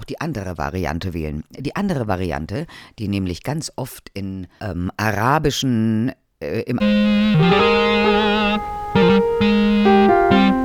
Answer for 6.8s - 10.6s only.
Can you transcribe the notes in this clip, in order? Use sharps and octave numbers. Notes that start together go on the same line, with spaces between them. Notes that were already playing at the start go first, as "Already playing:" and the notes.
Already playing: G#3 C5
D#3
F3 G4
G3 G#4
G#3 A#4
G#4
G3 A#4
F3
G3
G#3
G4
F4
G3 C4